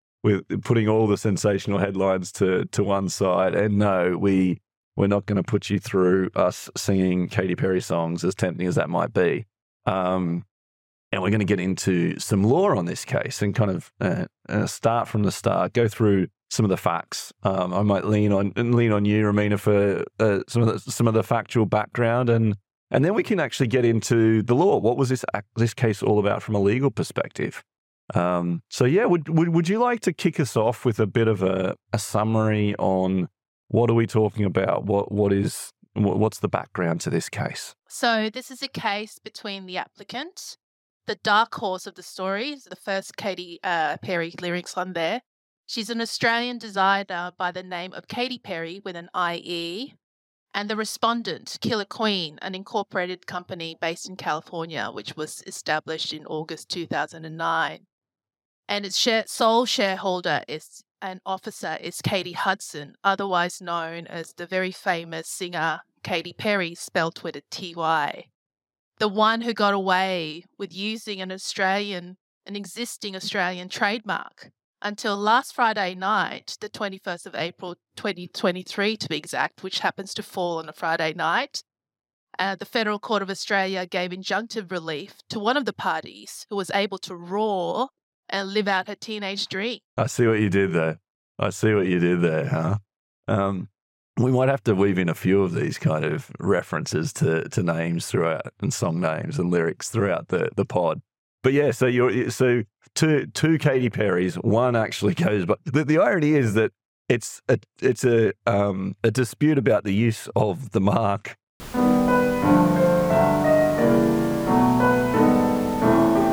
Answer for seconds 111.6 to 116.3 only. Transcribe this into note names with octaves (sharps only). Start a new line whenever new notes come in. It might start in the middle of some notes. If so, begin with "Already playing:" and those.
D#3 G3 B3
B4
G2 D3 F3 A3
C5
G2 D3 F#3 E5
D#5
C#3 E3 G3 A#3 D5
B2 F#3 A3
B4
G#2 D#3 G3 B3 D#4 A4
E2 C3 E3 A3 C#4
G4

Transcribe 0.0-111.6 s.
with putting all the sensational headlines to to one side, and no, we we're not going to put you through us singing Katy Perry songs, as tempting as that might be. Um, and we're going to get into some law on this case and kind of uh, uh, start from the start, go through some of the facts. Um, I might lean on lean on you, Romina, for uh, some of the some of the factual background, and and then we can actually get into the law. What was this this case all about from a legal perspective? Um, so yeah, would, would would you like to kick us off with a bit of a, a summary on what are we talking about? What what is what's the background to this case? So this is a case between the applicant, the dark horse of the story, the first Katy uh, Perry lyrics on there. She's an Australian designer by the name of Katie Perry with an IE, and the respondent, Killer Queen, an incorporated company based in California, which was established in August 2009. And its share- sole shareholder is an officer is Katie Hudson, otherwise known as the very famous singer Katy Perry, spelled with a T-Y. The one who got away with using an Australian, an existing Australian trademark until last Friday night, the 21st of April 2023 to be exact, which happens to fall on a Friday night. Uh, the Federal Court of Australia gave injunctive relief to one of the parties who was able to roar and live out her teenage dream. I see what you did there. I see what you did there, huh? Um, we might have to weave in a few of these kind of references to, to names throughout and song names and lyrics throughout the, the pod. But yeah, so you're so two two Katy Perry's. One actually goes, but the, the irony is that it's a it's a um, a dispute about the use of the mark